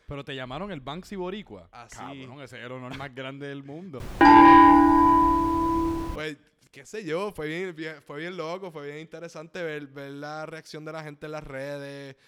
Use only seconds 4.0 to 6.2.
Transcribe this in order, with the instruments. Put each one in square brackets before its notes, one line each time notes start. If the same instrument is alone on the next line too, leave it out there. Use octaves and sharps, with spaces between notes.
[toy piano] D4 A5 [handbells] E4